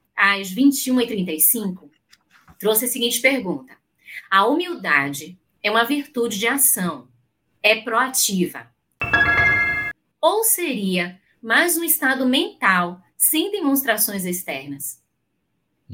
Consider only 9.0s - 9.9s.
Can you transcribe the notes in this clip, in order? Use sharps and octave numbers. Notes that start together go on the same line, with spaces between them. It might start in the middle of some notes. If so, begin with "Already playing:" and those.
E7
G#6
C7
C7